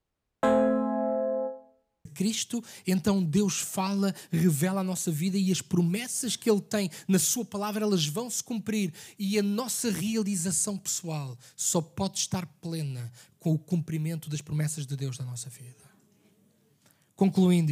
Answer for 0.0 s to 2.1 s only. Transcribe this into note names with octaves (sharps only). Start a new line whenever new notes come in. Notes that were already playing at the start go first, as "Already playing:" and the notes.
A3 C4 C5 E5 G#5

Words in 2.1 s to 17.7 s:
Cristo, então Deus fala, revela a nossa vida e as promessas que Ele tem na Sua palavra, elas vão se cumprir. E a nossa realização pessoal só pode estar plena com o cumprimento das promessas de Deus na nossa vida. Concluindo,